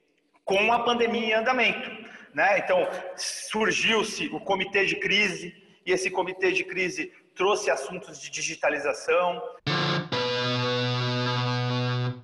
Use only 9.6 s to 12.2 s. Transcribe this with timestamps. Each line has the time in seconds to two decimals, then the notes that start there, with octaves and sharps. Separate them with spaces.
9.67 D3 F3
10.13 B2 B4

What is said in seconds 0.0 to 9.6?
com a pandemia em andamento. Né? Então, surgiu-se o comitê de crise, e esse comitê de crise trouxe assuntos de digitalização,